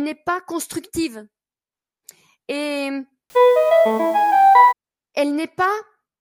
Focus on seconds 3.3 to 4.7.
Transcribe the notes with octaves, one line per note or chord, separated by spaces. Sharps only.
B4
D#5
E5
A3
E4
G#5
G5
B5